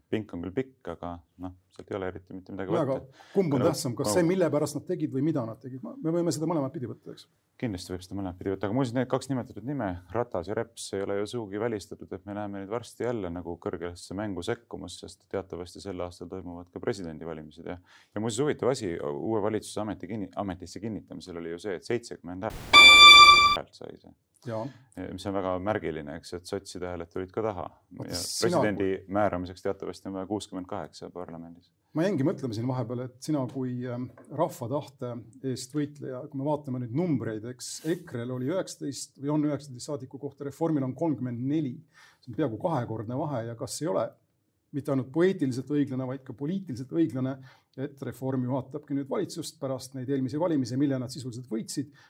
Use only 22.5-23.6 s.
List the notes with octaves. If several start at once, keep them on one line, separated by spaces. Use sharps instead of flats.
D6